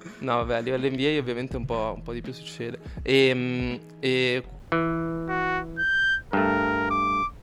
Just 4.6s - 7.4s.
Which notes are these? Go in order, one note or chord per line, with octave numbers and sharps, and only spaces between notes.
E3
F#4
G6
G2 A3 A#4
D6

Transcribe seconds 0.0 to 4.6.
No, vabbè, a livello NBA ovviamente un po', un po di più succede. E, ehm, e,